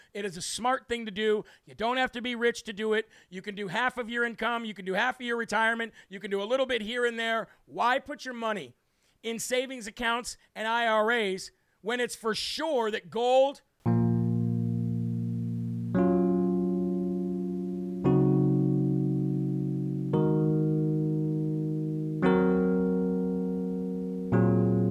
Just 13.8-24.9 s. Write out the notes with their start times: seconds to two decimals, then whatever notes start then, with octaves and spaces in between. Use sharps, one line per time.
13.86 A#2 F3 A#3
15.95 F#3 C#4 F4
18.04 C#3 F#3 C4 D#4 F#4
20.13 D#3 G#3 D#4 F#4 A#4
22.22 F#3 C4 F#4 A#4
24.32 A#2 F#3 C4 F4 G#4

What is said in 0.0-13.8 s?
It is a smart thing to do. You don't have to be rich to do it. You can do half of your income, you can do half of your retirement, you can do a little bit here and there. Why put your money in savings accounts and IRAs when it's for sure that gold,